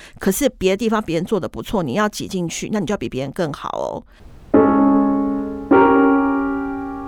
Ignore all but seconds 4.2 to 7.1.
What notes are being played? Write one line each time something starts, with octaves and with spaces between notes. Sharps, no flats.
G#3 C#4 A4
C#4 G4 A#4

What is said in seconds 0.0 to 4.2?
可是别的地方别人做的不错，你要挤进去，那你就要比别人更好哦。